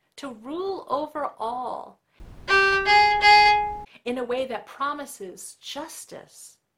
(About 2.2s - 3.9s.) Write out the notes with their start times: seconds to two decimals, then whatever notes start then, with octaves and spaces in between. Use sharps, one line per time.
2.48 G4
2.86 G#4
3.21 G#4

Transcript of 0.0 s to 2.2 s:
to rule over all